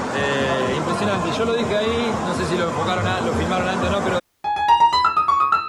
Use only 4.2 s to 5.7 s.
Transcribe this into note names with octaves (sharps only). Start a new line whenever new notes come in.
G#5
G#5
A#5
A#5
B5
E6
D#6
C#6
D#6
E6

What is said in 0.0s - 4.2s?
Eh, impresionante. Yo lo dije ahí, no sé si lo enfocaron, lo filmaron antes o no, pero